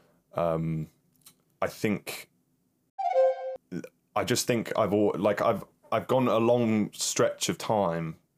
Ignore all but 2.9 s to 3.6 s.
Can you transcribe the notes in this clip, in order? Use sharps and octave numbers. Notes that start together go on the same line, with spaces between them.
G5
F5
F#5
C5